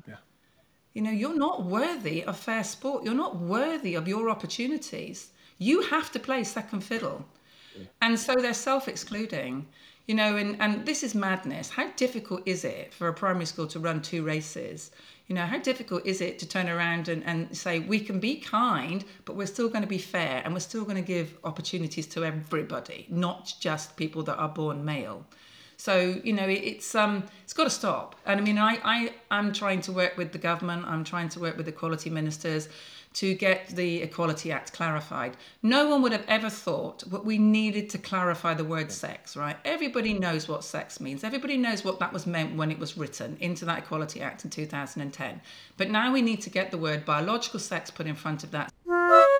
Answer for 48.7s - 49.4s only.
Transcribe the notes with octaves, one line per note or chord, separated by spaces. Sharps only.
F4
C#5 E5 E6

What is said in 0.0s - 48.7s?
Yeah. You know, you're not worthy of fair sport. You're not worthy of your opportunities you have to play second fiddle. Yeah. And so they're self excluding, you know, and, and this is madness. How difficult is it for a primary school to run two races? You know, how difficult is it to turn around and, and say, we can be kind, but we're still going to be fair and we're still going to give opportunities to everybody, not just people that are born male. So you know, it, it's um, it's got to stop. And I mean, I I I'm trying to work with the government. I'm trying to work with the equality ministers to get the Equality Act clarified. No one would have ever thought that we needed to clarify the word sex, right? Everybody knows what sex means. Everybody knows what that was meant when it was written into that Equality Act in 2010. But now we need to get the word biological sex put in front of that.